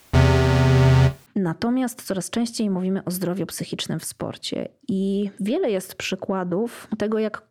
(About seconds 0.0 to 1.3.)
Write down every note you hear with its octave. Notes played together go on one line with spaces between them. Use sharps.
E2 C3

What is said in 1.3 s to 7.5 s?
Natomiast coraz częściej mówimy o zdrowiu psychicznym w sporcie i wiele jest przykładów tego, jak